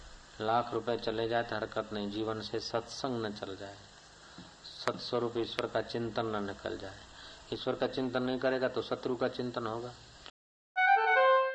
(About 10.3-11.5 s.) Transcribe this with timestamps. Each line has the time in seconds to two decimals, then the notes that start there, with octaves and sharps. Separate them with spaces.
10.77 F#5
10.87 G5
10.97 A4
11.06 F#5
11.16 C5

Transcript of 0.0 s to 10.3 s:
लाख रुपए चले जाए तो हरकत नहीं। जीवन से सत्संग न चल जाए। सत्स्वरूप ईश्वर का चिंतन न निकल जाए। ईश्वर का चिंतन नहीं करेगा तो शत्रु का चिंतन होगा।